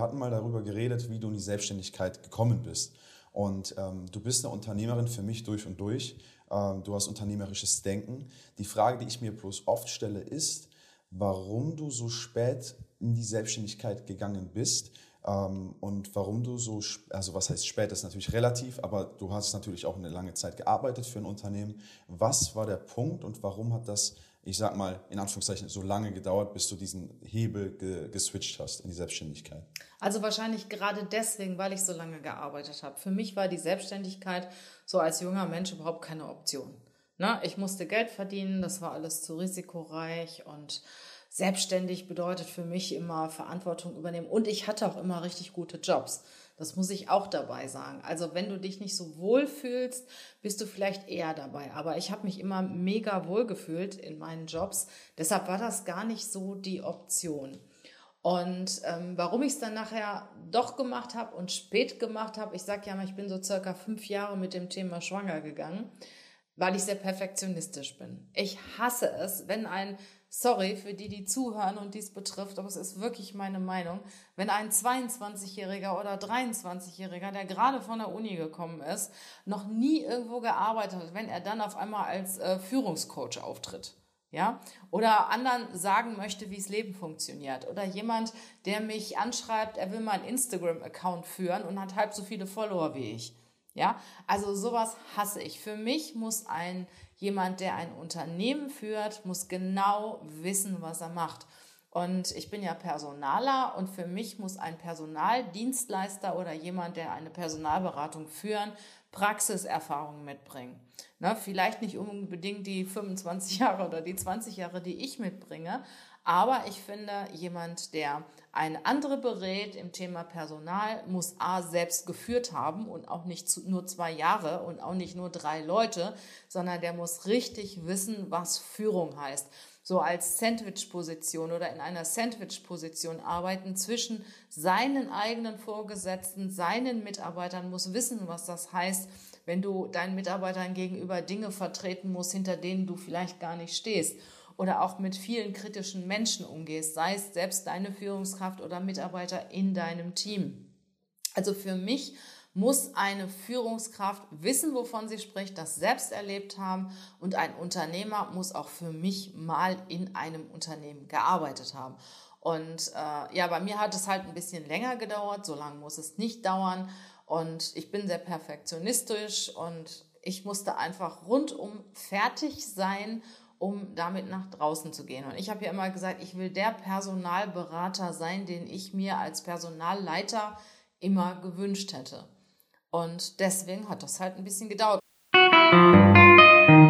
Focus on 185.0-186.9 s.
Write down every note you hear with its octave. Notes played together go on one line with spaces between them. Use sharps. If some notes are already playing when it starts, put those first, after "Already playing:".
F#4
E4
F3
G2
F4
D#5
D#3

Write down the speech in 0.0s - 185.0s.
hatten mal darüber geredet, wie du in die Selbstständigkeit gekommen bist. Und ähm, du bist eine Unternehmerin für mich durch und durch. Ähm, du hast unternehmerisches Denken. Die Frage, die ich mir bloß oft stelle, ist, warum du so spät in die Selbstständigkeit gegangen bist ähm, und warum du so, also was heißt spät, ist natürlich relativ, aber du hast natürlich auch eine lange Zeit gearbeitet für ein Unternehmen. Was war der Punkt und warum hat das, ich sag mal, in Anführungszeichen so lange gedauert, bis du diesen Hebel ge geswitcht hast in die Selbstständigkeit? Also wahrscheinlich gerade deswegen, weil ich so lange gearbeitet habe. Für mich war die Selbstständigkeit so als junger Mensch überhaupt keine Option. Na, ich musste Geld verdienen, das war alles zu risikoreich und Selbstständig bedeutet für mich immer Verantwortung übernehmen. Und ich hatte auch immer richtig gute Jobs. Das muss ich auch dabei sagen. Also wenn du dich nicht so wohl fühlst, bist du vielleicht eher dabei. Aber ich habe mich immer mega wohl gefühlt in meinen Jobs. Deshalb war das gar nicht so die Option. Und ähm, warum ich es dann nachher doch gemacht habe und spät gemacht habe, ich sage ja mal, ich bin so circa fünf Jahre mit dem Thema schwanger gegangen, weil ich sehr perfektionistisch bin. Ich hasse es, wenn ein sorry für die, die zuhören und dies betrifft, aber es ist wirklich meine Meinung, wenn ein 22-Jähriger oder 23-Jähriger, der gerade von der Uni gekommen ist, noch nie irgendwo gearbeitet hat, wenn er dann auf einmal als äh, Führungscoach auftritt. Ja, oder anderen sagen möchte, wie das Leben funktioniert. Oder jemand, der mich anschreibt, er will meinen Instagram-Account führen und hat halb so viele Follower wie ich. Ja, also sowas hasse ich. Für mich muss ein jemand, der ein Unternehmen führt, muss genau wissen, was er macht. Und ich bin ja Personaler und für mich muss ein Personaldienstleister oder jemand, der eine Personalberatung führen, Praxiserfahrung mitbringen. Ne, vielleicht nicht unbedingt die 25 Jahre oder die 20 Jahre, die ich mitbringe, aber ich finde, jemand, der eine andere berät im Thema Personal, muss A selbst geführt haben und auch nicht nur zwei Jahre und auch nicht nur drei Leute, sondern der muss richtig wissen, was Führung heißt. So als Sandwich-Position oder in einer Sandwich-Position arbeiten zwischen seinen eigenen Vorgesetzten, seinen Mitarbeitern, muss wissen, was das heißt, wenn du deinen Mitarbeitern gegenüber Dinge vertreten musst, hinter denen du vielleicht gar nicht stehst oder auch mit vielen kritischen Menschen umgehst, sei es selbst deine Führungskraft oder Mitarbeiter in deinem Team. Also für mich muss eine Führungskraft wissen, wovon sie spricht, das selbst erlebt haben und ein Unternehmer muss auch für mich mal in einem Unternehmen gearbeitet haben. Und äh, ja, bei mir hat es halt ein bisschen länger gedauert, so lange muss es nicht dauern. Und ich bin sehr perfektionistisch und ich musste einfach rundum fertig sein, um damit nach draußen zu gehen. Und ich habe ja immer gesagt, ich will der Personalberater sein, den ich mir als Personalleiter immer gewünscht hätte. Und deswegen hat das halt ein bisschen gedauert.